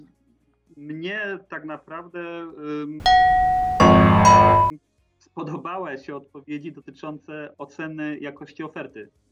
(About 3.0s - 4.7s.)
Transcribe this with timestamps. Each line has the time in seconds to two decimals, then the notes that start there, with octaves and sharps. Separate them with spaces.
3.06 F#5
3.80 G#1 F2 C#6
4.25 B5